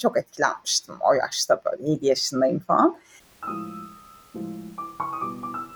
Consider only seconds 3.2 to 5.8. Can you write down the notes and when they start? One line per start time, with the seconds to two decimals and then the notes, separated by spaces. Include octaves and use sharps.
3.43 E6
3.47 A2 F3 G#3 D#6
4.34 A2 F3 G#3
4.78 D6
5.00 C#6
5.13 D#6
5.21 B2 G3 D6
5.43 D6
5.54 E6